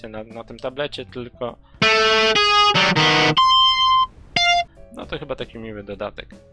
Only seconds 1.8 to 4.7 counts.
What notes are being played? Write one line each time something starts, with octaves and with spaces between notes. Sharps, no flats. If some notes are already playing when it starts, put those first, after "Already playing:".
A3
G#4
F#3 G3
D#3 B3
C6
F5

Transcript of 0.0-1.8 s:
się na, na tym tablecie tylko.